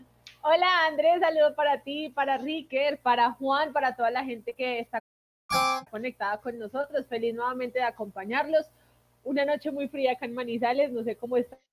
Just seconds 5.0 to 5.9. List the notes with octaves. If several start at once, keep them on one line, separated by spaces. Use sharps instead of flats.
C4 G#5 C#6 D6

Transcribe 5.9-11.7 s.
conectada con nosotros. Feliz nuevamente de acompañarlos. Una noche muy fría acá en Manizales, no sé cómo está